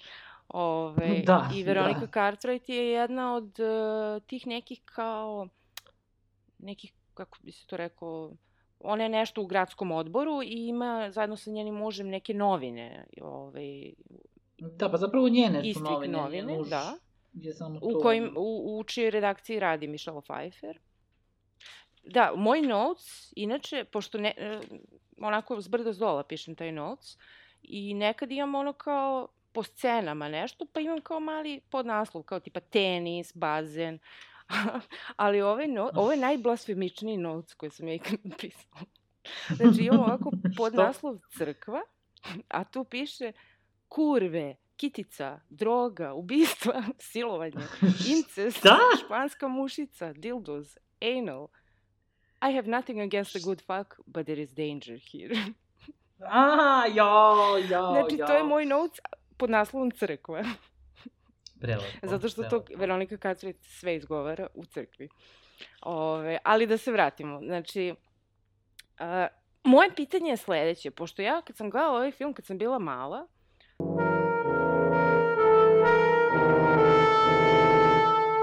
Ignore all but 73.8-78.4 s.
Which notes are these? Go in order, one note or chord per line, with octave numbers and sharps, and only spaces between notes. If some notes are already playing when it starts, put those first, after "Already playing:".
Already playing: F#2 C#3 E3
A#4
E2 C#3 E3 A#4
A#4
G2 E3 A4
A#4
E2 C3 D#3 A#4
A4
E2 C3 D#3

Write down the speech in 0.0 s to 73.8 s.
Ove, Da, I Veronica da. Cartwright je jedna od uh, tih nekih kao, nekih, kako bi se to rekao, ona je nešto u gradskom odboru i ima zajedno sa njenim mužem neke novine, ovaj, da, pa zapravo njene su novine. novine, muž da. Je samo u, to... kojim, u, u čijoj redakciji radi Michelle Pfeiffer. Da, moj notes, inače, pošto ne, e, onako s brda s dola pišem taj notes, i nekad imam ono kao po scenama nešto, pa imam kao mali podnaslov, kao tipa tenis, bazen, ali ovaj no, ovo je najblasfemičniji notes koji sam ja ikad napisala. Znači imam ovako podnaslov crkva, a tu piše kurve, kitica, droga, ubistva, silovanje, incest, Šta? španska mušica, dildos, anal. I have nothing against a good fuck, but there is danger here. A, jao, jao, znači, jao. to je moj notes pod naslovom crkva. Prelepo, Zato što to prelepo. Veronika Kacveć sve izgovara u crkvi. Ove, ali da se vratimo. Znači, a, moje pitanje je sledeće. Pošto ja kad sam gledala ovaj film, kad sam bila mala,